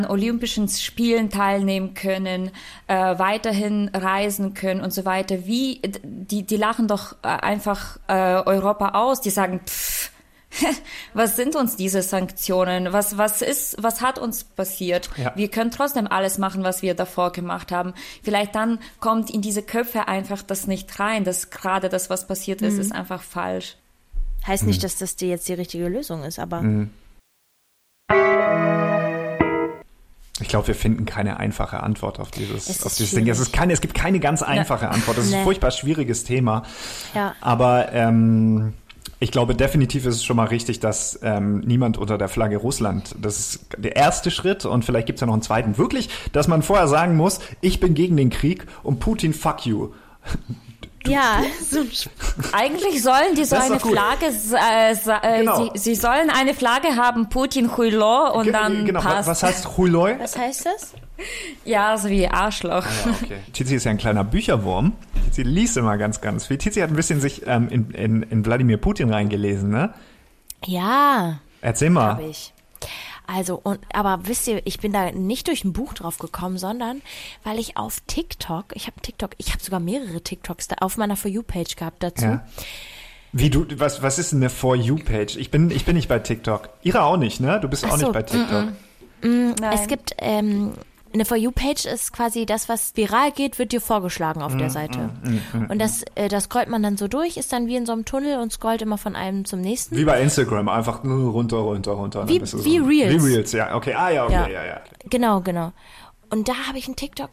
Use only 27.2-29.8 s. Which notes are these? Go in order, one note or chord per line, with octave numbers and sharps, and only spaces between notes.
G#3 G4 E5 C#6
E3 D#5
E4 G#4 A#4